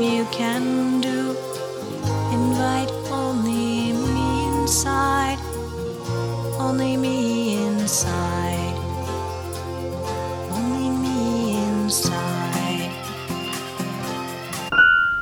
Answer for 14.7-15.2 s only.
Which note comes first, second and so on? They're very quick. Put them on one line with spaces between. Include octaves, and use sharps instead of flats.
F6 D#7 F#6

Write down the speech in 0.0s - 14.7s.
you can do. Invite only me inside. Only me inside. Only me inside.